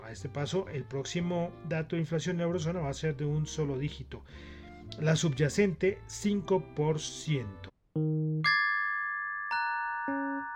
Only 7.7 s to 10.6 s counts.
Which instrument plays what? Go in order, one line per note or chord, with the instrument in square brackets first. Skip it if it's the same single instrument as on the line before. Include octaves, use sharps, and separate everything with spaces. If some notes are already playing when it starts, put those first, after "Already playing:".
[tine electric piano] D#3
[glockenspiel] D6 G#6 A6 [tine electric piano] C7
[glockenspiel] A#5 F#6
[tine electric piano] C#4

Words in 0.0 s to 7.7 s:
A este paso, el próximo dato de inflación en la eurozona va a ser de un solo dígito. La subyacente 5%.